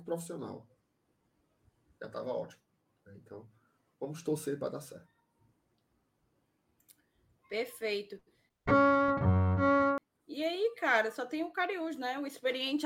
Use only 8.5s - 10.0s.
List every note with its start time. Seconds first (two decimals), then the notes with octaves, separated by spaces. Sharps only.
8.67 C#4
9.21 F#2
9.59 C#4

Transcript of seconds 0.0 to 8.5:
profissional. Já tava ótimo. Então, vamos torcer para dar certo. Perfeito.